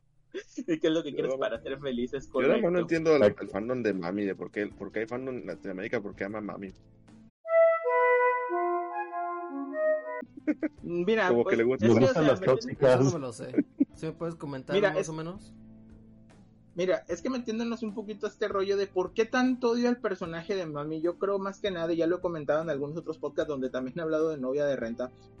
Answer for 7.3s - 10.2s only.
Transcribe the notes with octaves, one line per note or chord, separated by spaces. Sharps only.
E5
B4
F4
G#5
F4
C#4
D#5
B4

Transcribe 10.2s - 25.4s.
Mira, Como pues, que le gusta- es Le que, o gustan sea, las me- tóxicas. No me lo sé. ¿Sí me puedes comentar Mira, más es- o menos? Mira, es que metiéndonos un poquito a este rollo de por qué tanto odio al personaje de Mami, yo creo más que nada, y ya lo he comentado en algunos otros podcasts donde también he hablado de novia de renta,